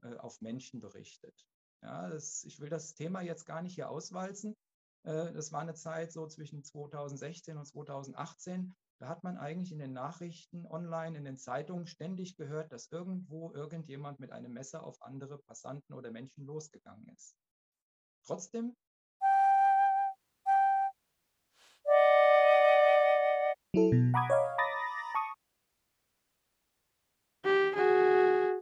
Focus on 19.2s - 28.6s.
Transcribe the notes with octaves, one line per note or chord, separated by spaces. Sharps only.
G5
G5
D5 D#5 F#5
F#3 E4 A4
B2
F#5 A#5 B5 D6 D#6 G#6
C#5 D#5 F5
A#5 B5 D6 D#6 A6 A#6
A5 C#6 D#6
G4
F#4 G#4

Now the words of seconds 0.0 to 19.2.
äh, auf Menschen berichtet. Ja, das, ich will das Thema jetzt gar nicht hier auswalzen. Äh, das war eine Zeit so zwischen 2016 und 2018, Da hat man eigentlich in den Nachrichten online, in den Zeitungen ständig gehört, dass irgendwo irgendjemand mit einem Messer auf andere Passanten oder Menschen losgegangen ist. Trotzdem